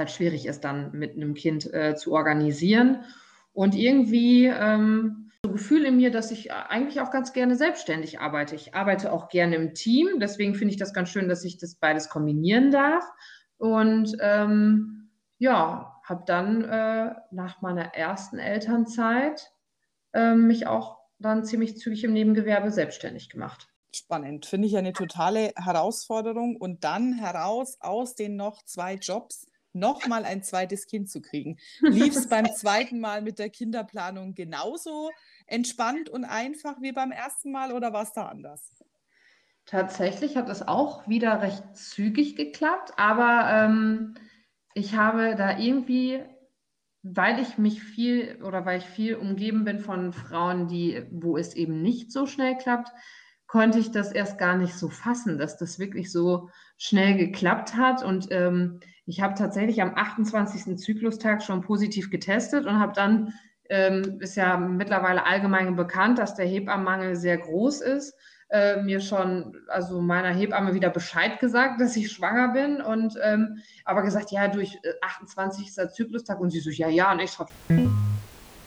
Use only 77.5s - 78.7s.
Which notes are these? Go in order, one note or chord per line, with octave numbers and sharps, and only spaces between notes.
E3
B3
G#2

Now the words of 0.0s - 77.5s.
halt schwierig ist dann mit einem Kind äh, zu organisieren. Und irgendwie ähm, so Gefühl in mir, dass ich eigentlich auch ganz gerne selbstständig arbeite. Ich arbeite auch gerne im Team, deswegen finde ich das ganz schön, dass ich das beides kombinieren darf. Und ähm, ja, habe dann äh, nach meiner ersten Elternzeit äh, mich auch dann ziemlich zügig im Nebengewerbe selbstständig gemacht. Spannend, finde ich eine totale Herausforderung und dann heraus aus den noch zwei Jobs nochmal ein zweites Kind zu kriegen. Lief es beim zweiten Mal mit der Kinderplanung genauso entspannt und einfach wie beim ersten Mal oder war es da anders? Tatsächlich hat es auch wieder recht zügig geklappt, aber ähm, ich habe da irgendwie, weil ich mich viel oder weil ich viel umgeben bin von Frauen, die, wo es eben nicht so schnell klappt, konnte ich das erst gar nicht so fassen, dass das wirklich so schnell geklappt hat. Und ähm, ich habe tatsächlich am 28. Zyklustag schon positiv getestet und habe dann, ähm, ist ja mittlerweile allgemein bekannt, dass der Hebammenmangel sehr groß ist äh, mir schon, also meiner Hebamme wieder Bescheid gesagt, dass ich schwanger bin und ähm, aber gesagt, ja, durch äh, 28. Zyklustag und sie so, ja, ja, und ich schreibe